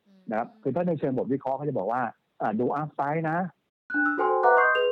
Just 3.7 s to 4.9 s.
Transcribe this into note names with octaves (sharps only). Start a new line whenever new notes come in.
D4 F#6
E6
F#4 A4 C5 G5 G#5 C6
B4 E5 F#5 A#5 D6 F#6
D#5 C6 C#6 D#6 G6 C7
G#4 B4 F7